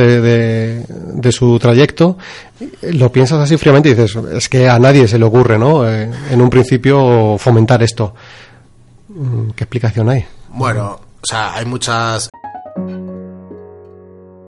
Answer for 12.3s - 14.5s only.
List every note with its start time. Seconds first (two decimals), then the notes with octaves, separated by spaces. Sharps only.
12.34 A#5
12.44 G#5
12.54 F#5
12.65 D#5
12.76 F#2 F#3 C#5
13.08 C#5
13.13 A#4
13.51 G#4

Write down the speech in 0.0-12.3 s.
De, de, de su trayecto. Lo piensas así fríamente y dices, es que a nadie se le ocurre, ¿no? Eh, en un principio fomentar esto. Mm, ¿Qué explicación hay? Bueno, sea, hay muchas.